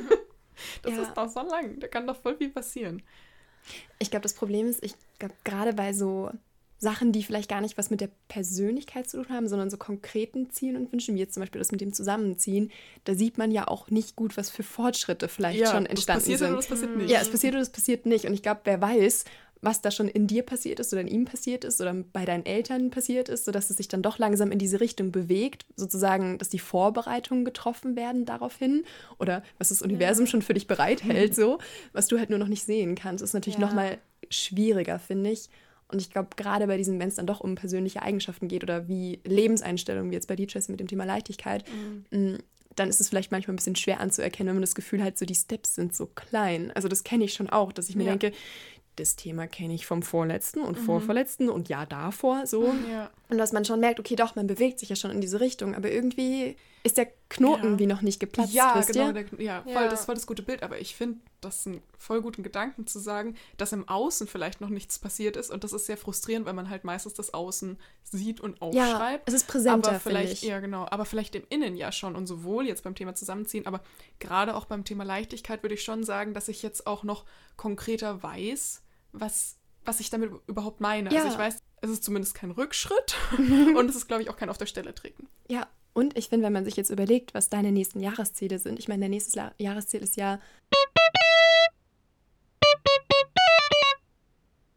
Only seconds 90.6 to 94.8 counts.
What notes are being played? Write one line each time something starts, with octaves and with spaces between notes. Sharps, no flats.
C#5
E5
F#5
E5
D5
C#5
C#5
F#5
E5
D5
D5
C#5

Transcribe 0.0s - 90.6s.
Das ja. ist doch so lang. Da kann doch voll viel passieren. Ich glaube, das Problem ist, ich glaube, gerade bei so Sachen, die vielleicht gar nicht was mit der Persönlichkeit zu tun haben, sondern so konkreten Zielen und Wünschen, wie jetzt zum Beispiel das mit dem Zusammenziehen, da sieht man ja auch nicht gut, was für Fortschritte vielleicht ja, schon entstanden sind. Ja, es passiert oder es passiert nicht. Ja, es passiert oder es passiert nicht. Und ich glaube, wer weiß, was da schon in dir passiert ist oder in ihm passiert ist oder bei deinen Eltern passiert ist, sodass es sich dann doch langsam in diese Richtung bewegt, sozusagen, dass die Vorbereitungen getroffen werden daraufhin oder was das Universum ja. schon für dich bereithält, so, was du halt nur noch nicht sehen kannst, ist natürlich ja. noch mal schwieriger, finde ich. Und ich glaube, gerade bei diesen, wenn es dann doch um persönliche Eigenschaften geht oder wie Lebenseinstellungen, wie jetzt bei DJ mit dem Thema Leichtigkeit, mhm. Mm, dann ist es vielleicht manchmal ein bisschen schwer anzuerkennen, wenn man das Gefühl hat, so die Steps sind so klein. Also das kenne ich schon auch, dass ich mir ja. denke, das Thema kenne ich vom vorletzten und mhm. vorverletzten und ja davor so. Ja. Und dass man schon merkt, okay, doch, man bewegt sich ja schon in diese Richtung, aber irgendwie ist der Knoten ja. wie noch nicht geplatzt. Ja, genau, der, ja, voll, ja. das ist voll das gute Bild, aber ich finde das einen voll guten Gedanken zu sagen, dass im Außen vielleicht noch nichts passiert ist und das ist sehr frustrierend, weil man halt meistens das Außen sieht und aufschreibt. Ja, es ist präsenter, aber vielleicht, ja genau, aber vielleicht im Innen ja schon und sowohl jetzt beim Thema Zusammenziehen, aber gerade auch beim Thema Leichtigkeit würde ich schon sagen, dass ich jetzt auch noch konkreter weiß, was, was ich damit überhaupt meine. Also ja. Also ich weiß, es ist zumindest kein Rückschritt und es ist, glaube ich, auch kein auf der Stelle treten. Ja, Und ich finde, wenn man sich jetzt überlegt, was deine nächsten Jahresziele sind, ich meine, dein nächstes La- Jahresziel ist ja